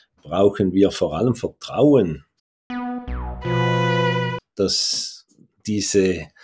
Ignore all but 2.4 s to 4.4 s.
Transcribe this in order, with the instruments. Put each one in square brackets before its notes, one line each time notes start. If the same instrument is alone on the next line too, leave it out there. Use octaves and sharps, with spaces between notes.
[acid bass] B3
B1
[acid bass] B2 [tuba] F3 [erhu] B4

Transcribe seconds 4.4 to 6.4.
dass diese